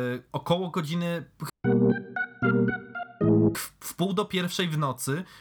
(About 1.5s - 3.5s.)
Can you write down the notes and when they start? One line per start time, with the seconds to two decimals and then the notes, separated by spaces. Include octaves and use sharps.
1.64 B2 G3 A#3 F#5
1.90 G5
2.16 F#5
2.42 B2 G3 A#3 F5
2.68 F#5
2.95 F5
3.21 A2 E3 G#3 D#5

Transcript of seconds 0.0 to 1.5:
około godziny